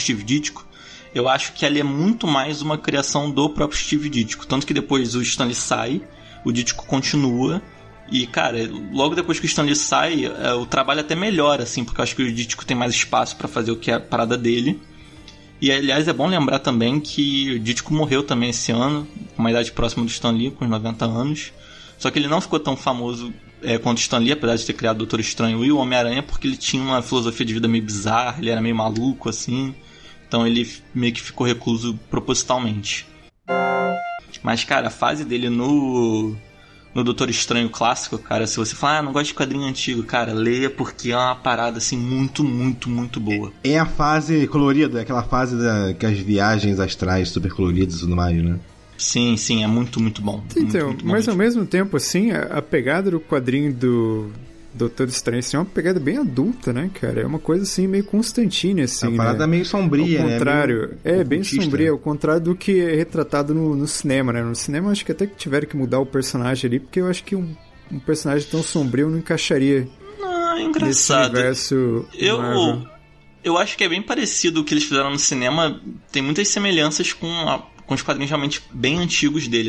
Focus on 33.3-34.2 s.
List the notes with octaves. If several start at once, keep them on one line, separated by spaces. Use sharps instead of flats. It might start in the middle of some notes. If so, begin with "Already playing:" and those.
C3 F3 F#3 F5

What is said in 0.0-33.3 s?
Steve Ditko, eu acho que ela é muito mais uma criação do próprio Steve Ditko. Tanto que depois o Stan Lee sai, o Ditko continua. E, cara, logo depois que o Stan Lee sai, é, o trabalho até melhora, assim, porque eu acho que o Ditko tem mais espaço para fazer o que é a parada dele. E, aliás, é bom lembrar também que o Ditko morreu também esse ano, com uma idade próxima do Stan Lee, com uns 90 anos. Só que ele não ficou tão famoso é, quanto o Stan Lee, apesar de ter criado o Doutor Estranho e o Homem-Aranha, porque ele tinha uma filosofia de vida meio bizarra, ele era meio maluco, assim. Então ele meio que ficou recluso propositalmente.